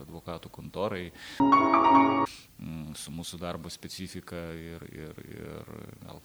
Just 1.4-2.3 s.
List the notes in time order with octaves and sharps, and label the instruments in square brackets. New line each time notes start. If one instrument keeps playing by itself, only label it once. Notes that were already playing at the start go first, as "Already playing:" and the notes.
Already playing: [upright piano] C#3 C#4 A#5
C#6
E4
D6
C#4 A#5
C#6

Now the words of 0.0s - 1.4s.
advokatų kontorai,